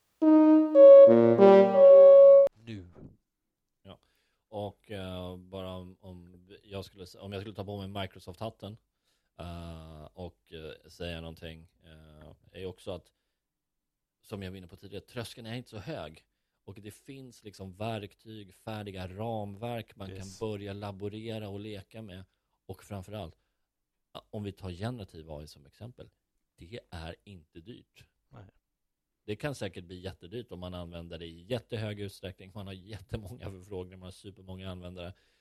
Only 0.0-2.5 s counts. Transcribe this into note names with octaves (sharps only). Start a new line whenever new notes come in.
D#4
C#5
A#2
G3
C#5